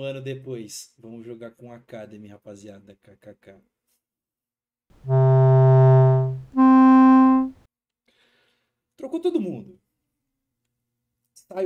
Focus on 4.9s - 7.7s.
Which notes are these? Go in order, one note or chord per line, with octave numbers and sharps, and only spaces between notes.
C3
C4